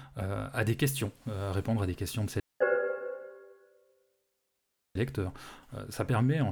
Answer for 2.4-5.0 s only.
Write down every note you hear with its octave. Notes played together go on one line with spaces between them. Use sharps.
G4 B4 C5 D5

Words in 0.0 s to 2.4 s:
euh, à des questions, répondre à des questions de ces